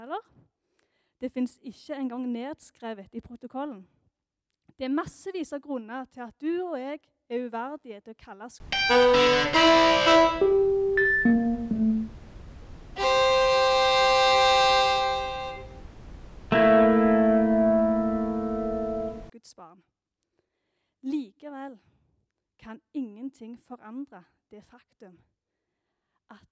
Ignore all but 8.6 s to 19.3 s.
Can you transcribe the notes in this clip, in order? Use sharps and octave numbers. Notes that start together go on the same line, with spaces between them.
G5
B3
D3
E4 C5 D5
E4
G4
A6
A#3
A3
G4 C5
A3 A#3 E4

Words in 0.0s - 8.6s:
heller. Det fins ikke engang nedskrevet i protokollen. Det er massevis av grunner til at du og jeg er uverdige til å kalles